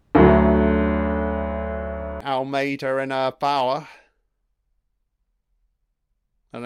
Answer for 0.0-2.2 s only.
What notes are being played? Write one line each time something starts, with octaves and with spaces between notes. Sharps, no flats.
D2 D3 F#3 A3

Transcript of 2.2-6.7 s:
Almeida and uh, Bauer. And